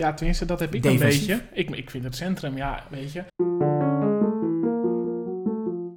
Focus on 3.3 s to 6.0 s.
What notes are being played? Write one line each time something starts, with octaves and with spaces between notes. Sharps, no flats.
F3
D3
C#4
G#3
A3
E3
A#3
F3
A#3
F#3
A3
F3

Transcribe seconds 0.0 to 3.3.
Ja, tenminste, dat heb ik Defensief. een beetje. Ik, ik vind het centrum, ja, weet je.